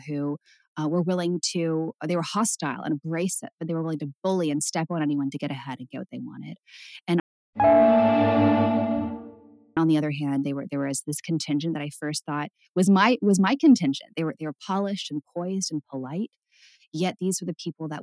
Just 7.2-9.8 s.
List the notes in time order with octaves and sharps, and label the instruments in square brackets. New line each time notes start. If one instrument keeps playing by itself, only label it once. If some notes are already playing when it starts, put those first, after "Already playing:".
[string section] A2 A#3 D4 [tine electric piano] E5 G#5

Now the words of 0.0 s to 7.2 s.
who uh, were willing to, uh, they were hostile and abrasive, but they were willing to bully and step on anyone to get ahead and get what they wanted. And